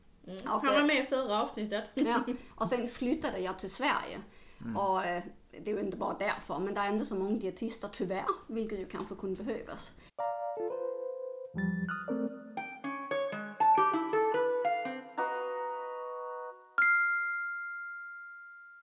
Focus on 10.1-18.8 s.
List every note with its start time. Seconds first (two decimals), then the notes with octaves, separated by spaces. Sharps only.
10.19 D5 F5 A#5
10.57 F4 A4
10.70 B4 C5
11.54 E2 F3 G3 A6
11.89 D#6 F6 F#6
12.08 A3 C4 A#4 D5
12.57 G5
12.84 C#4
13.11 C#5
13.32 G#3
13.60 A5
13.77 G4
13.93 E4
14.13 A4
14.34 B4
14.65 F5
14.85 C4
15.18 F#4 B4 D#5 A#5
16.78 F6 C7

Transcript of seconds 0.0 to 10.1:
Och, Han var med i förra avsnittet. Ja, och sen flyttade jag till Sverige. Och eh, det är ju inte bara därför, men det är inte så många dietister tyvärr, vilket ju kanske kunde behövas.